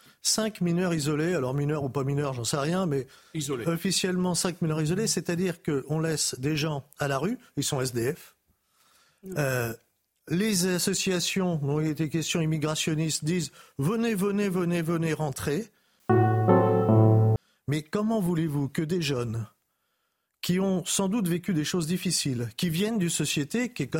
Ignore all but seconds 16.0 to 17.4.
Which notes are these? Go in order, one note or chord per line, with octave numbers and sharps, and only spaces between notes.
A2 F#4
F#3 C4 A4
A2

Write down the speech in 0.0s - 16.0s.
Cinq mineurs isolés, alors mineurs ou pas mineurs, j'en sais rien, mais isolés. officiellement cinq mineurs isolés, c'est-à-dire qu'on laisse des gens à la rue, ils sont SDF. Euh, les associations dont il était question immigrationnistes disent venez, venez, venez, venez rentrer.